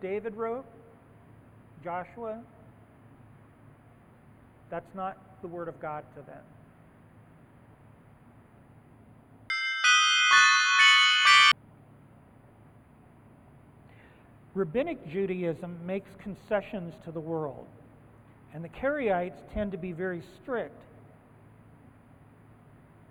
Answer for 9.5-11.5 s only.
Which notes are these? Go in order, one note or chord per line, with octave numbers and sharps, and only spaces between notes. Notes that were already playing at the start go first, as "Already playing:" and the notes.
Already playing: E6 G6 C7
D#6 F#6 B6 D#7 G7
C#6 F#6 A6
A6 C#7 F#7
D6 G6 B6 D7 G7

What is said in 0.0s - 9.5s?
David wrote, Joshua, that's not the Word of God to them.